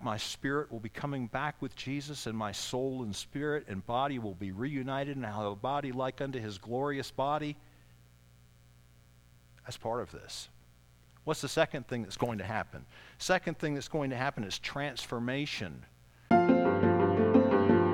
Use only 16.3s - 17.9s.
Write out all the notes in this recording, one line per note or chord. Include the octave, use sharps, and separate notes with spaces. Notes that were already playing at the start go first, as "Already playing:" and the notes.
F3 F5
C4
G2
F3
G2
A3
C4
G2
F3